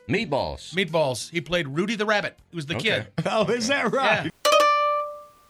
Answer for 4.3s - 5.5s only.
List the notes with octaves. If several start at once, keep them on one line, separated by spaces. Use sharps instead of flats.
D5
D#5
D5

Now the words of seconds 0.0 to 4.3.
Meatballs. Meatballs. He played Rudy the Rabbit. He was the Okay. kid. Oh, is that right?